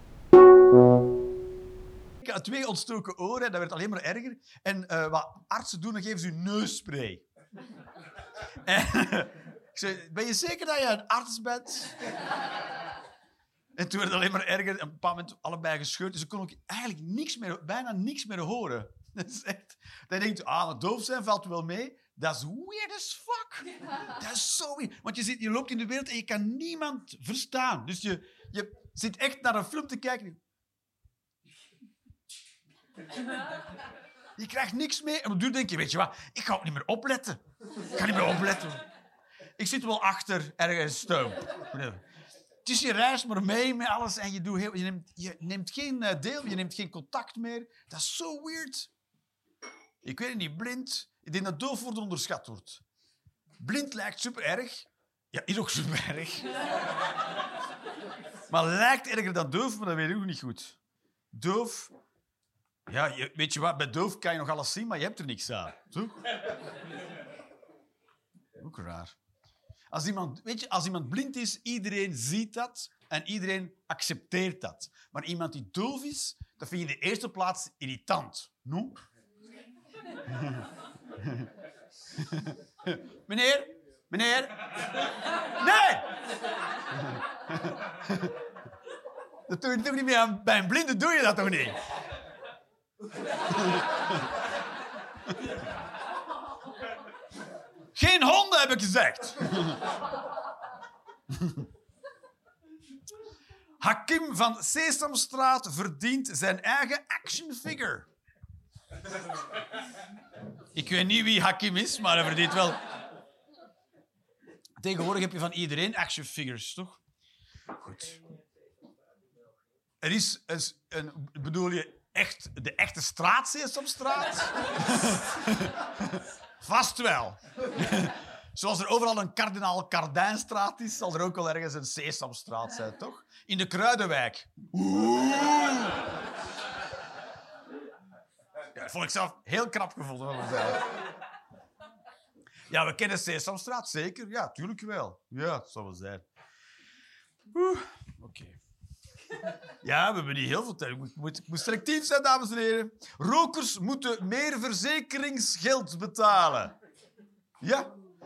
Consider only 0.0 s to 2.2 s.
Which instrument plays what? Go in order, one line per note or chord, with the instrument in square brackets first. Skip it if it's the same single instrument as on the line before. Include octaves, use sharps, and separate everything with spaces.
[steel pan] F#4
[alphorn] B2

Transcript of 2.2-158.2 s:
twee ontstoken oren en dat werd alleen maar erger. En eh, wat artsen doen, dan geven ze u neusspray. en ik zei, ben je zeker dat je een arts bent? en toen werd het alleen maar erger. En op een bepaald moment allebei gescheurd. Dus ik kon ook eigenlijk niks meer, bijna niks meer horen. Dat is echt... Dan denk je, ah, doof zijn valt wel mee. Dat is weird as fuck. Dat is zo weird. Want je, zit, je loopt in de wereld en je kan niemand verstaan. Dus je, je zit echt naar een film te kijken. Je krijgt niks mee. En op duur denk je, weet je wat, ik ga ook niet meer opletten. Ik ga niet meer opletten. Ik zit wel achter ergens stoom. Het is je reis maar mee met alles en je, doet heel, je, neemt, je neemt geen eh, deel, je neemt geen contact meer. Dat is zo weird. Ik weet niet, blind. Ik denk dat doof worden onderschat wordt. Blind lijkt super erg. Ja, is ook super erg. Maar lijkt erger dan doof, maar dat weet ik ook niet goed. Doof. Ja, je, weet je wat? Bij doof kan je nog alles zien, maar je hebt er niks aan. Toch? Ook raar. Als iemand, weet je, als iemand blind is, iedereen ziet dat en iedereen accepteert dat. Maar iemand die doof is, dat vind je in de eerste plaats irritant. No? meneer? Meneer? Nee! Dat doe je toch niet meer aan, bij een blinde doe je dat toch niet? Geen honden, heb ik gezegd. Hakim van Sesamstraat verdient zijn eigen action figure. Ik weet niet wie Hakim is, maar hij verdient wel. Tegenwoordig heb je van iedereen action figures, toch? Goed. Er is een, bedoel je echt de echte straat Sesamstraat? Vast wel. Zoals er overal een kardinaal Kardijnstraat is, zal er ook wel ergens een Sesamstraat zijn, toch? In de Kruidenwijk. Oeh. Dat vond ik zelf heel knap gevonden van mezelf. Ja, we kennen Sesamstraat, zeker. Ja, tuurlijk wel. Ja, het zal wel zijn. Oké. Ja, we hebben niet heel veel tijd. Ik moet, ik moet, selectief zijn, dames en heren. Rokers moeten meer verzekeringsgeld betalen. Ja,